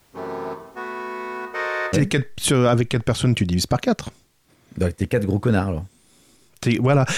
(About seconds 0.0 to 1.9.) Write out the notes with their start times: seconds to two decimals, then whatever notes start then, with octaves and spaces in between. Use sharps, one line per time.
0.14 F#2 C3 E3 A3
0.76 A3 B3 F#4
1.54 F#4 A4 A#4 C5 D#5 F#5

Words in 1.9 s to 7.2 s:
t'es quatre- sur- avec quatre personnes, tu divises par quatre. Donc, t'es quatre gros connards, alors. Voilà.